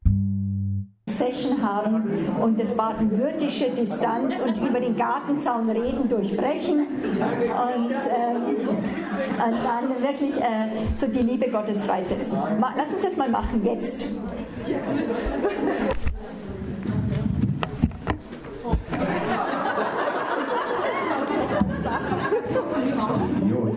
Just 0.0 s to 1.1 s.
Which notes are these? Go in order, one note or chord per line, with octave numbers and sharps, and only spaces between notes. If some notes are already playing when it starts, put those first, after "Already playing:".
G2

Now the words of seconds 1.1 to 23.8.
Session haben und das baden-württembergische Distanz und über den Gartenzaun reden durchbrechen und, äh, und dann wirklich äh, so die Liebe Gottes freisetzen. Lass uns das mal machen, jetzt. Jetzt. Jo,